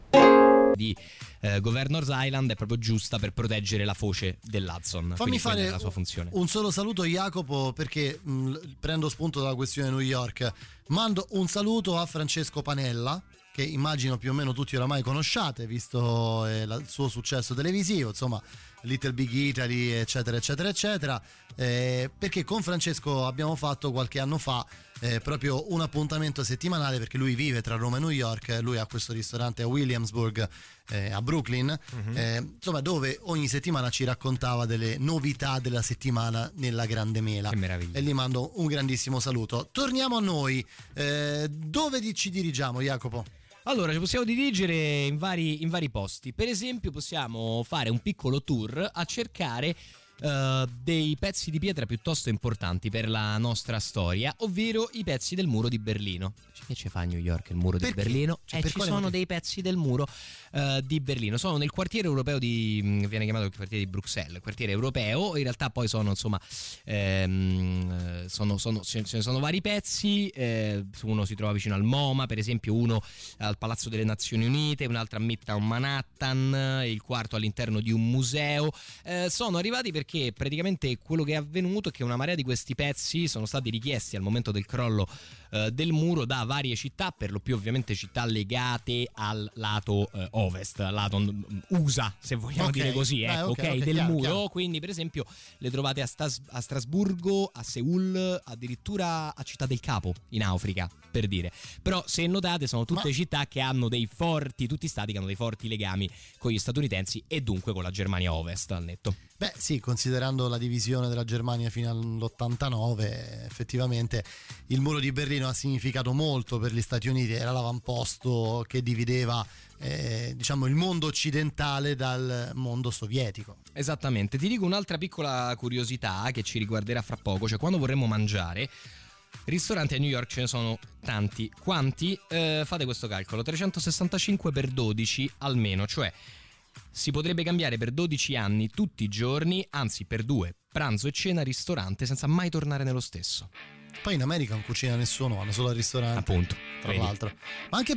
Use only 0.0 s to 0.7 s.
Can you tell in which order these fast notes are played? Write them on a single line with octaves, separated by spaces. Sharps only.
C#4 C5 A#3 G#4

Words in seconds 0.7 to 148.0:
di eh, Governor's Island è proprio giusta per proteggere la foce dell'Hudson. Fammi fare la sua funzione. un solo saluto Jacopo perché mh, prendo spunto dalla questione New York. Mando un saluto a Francesco Panella che immagino più o meno tutti oramai conosciate visto eh, la- il suo successo televisivo, insomma Little Big Italy eccetera eccetera eccetera eh, perché con Francesco abbiamo fatto qualche anno fa eh, proprio un appuntamento settimanale perché lui vive tra Roma e New York, lui ha questo ristorante a Williamsburg eh, a Brooklyn, eh, insomma dove ogni settimana ci raccontava delle novità della settimana nella Grande Mela. Che meraviglia. E gli mando un grandissimo saluto. Torniamo a noi, Eh, dove ci dirigiamo Jacopo? Allora, ci possiamo dirigere in vari, in vari posti. Per esempio, possiamo fare un piccolo tour a cercare eh, dei pezzi di pietra piuttosto importanti per la nostra storia, ovvero i pezzi del muro di Berlino. Che ci fa a New York il muro Perché? di Berlino? Cioè, Eh, ci sono motivo? dei pezzi del muro eh, di Berlino. Sono nel quartiere europeo di. mh, viene chiamato il quartiere di Bruxelles, il quartiere europeo. In realtà poi sono insomma. ehm, sono, sono- ce ce ne sono vari pezzi. eh, uno si trova vicino al MoMA, per esempio, uno al Palazzo delle Nazioni Unite, un altro a Midtown Manhattan, il quarto all'interno di un museo. Eh, sono arrivati perché praticamente quello che è avvenuto è che una marea di questi pezzi sono stati richiesti al momento del crollo eh, del muro da varie città, per lo più ovviamente città legate al lato eh, ovest, lato mm, USA, se vogliamo Ok. dire così, Eh, ecco, ok, ok, ok, del chiaro, muro. chiaro. Quindi, per esempio, le trovate a, Stas- a Strasburgo, a Seul, addirittura a Città del Capo, in Africa, per dire. Però, se notate, sono tutte Ma- città che hanno dei forti, tutti stati che hanno dei forti legami con gli statunitensi e dunque con la Germania ovest, al netto. Beh sì, considerando la divisione della Germania fino all'89, effettivamente il muro di Berlino ha significato molto per gli Stati Uniti, era l'avamposto che divideva eh, diciamo il mondo occidentale dal mondo sovietico. Esattamente, ti dico un'altra piccola curiosità che ci riguarderà fra poco, cioè quando vorremmo mangiare, ristoranti a New York ce ne sono tanti, quanti? Eh, fate questo calcolo, 365 per 12 almeno, cioè si potrebbe cambiare per 12 anni tutti i giorni, anzi per due, pranzo e cena, ristorante, senza mai tornare nello stesso. Poi in America non cucina nessuno, vanno solo al ristorante. Appunto, Tra vedi? l'altro. Ma anche